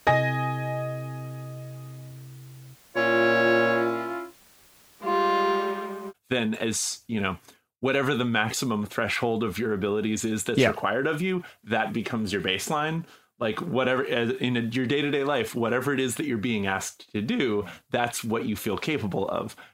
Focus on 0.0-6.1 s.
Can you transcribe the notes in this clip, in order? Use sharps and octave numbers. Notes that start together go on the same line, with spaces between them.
C3 E4 A4 D#5 G#5 A#6
A#2 C#4 E4 F4 C#5
G3 G#3 F4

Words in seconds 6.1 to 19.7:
then as, you know, whatever the maximum threshold of your abilities is that's yeah. required of you, that becomes your baseline like whatever in your day-to-day life whatever it is that you're being asked to do that's what you feel capable of